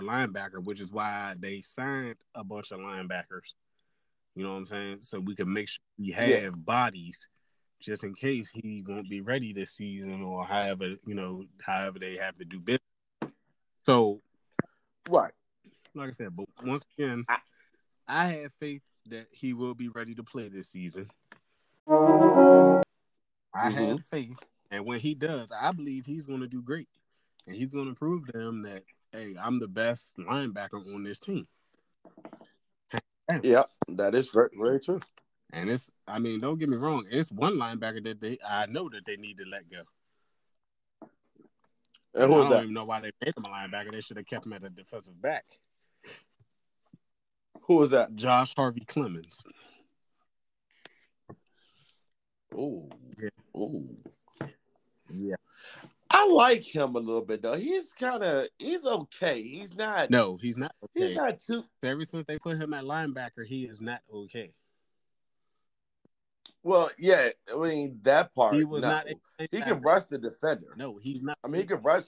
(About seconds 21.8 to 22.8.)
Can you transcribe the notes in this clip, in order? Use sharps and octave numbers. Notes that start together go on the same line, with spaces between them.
D#3 D#4
F#3 E4
F#3 E4
F#3 C#4
D#3
D#3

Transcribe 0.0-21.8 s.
a linebacker, which is why they signed a bunch of linebackers. You know what I'm saying? So we can make sure we have Yeah. bodies just in case he won't be ready this season or however, you know, however they have to do business. So, Right. like I said, but once again, I- I have faith that he will be ready to play this season.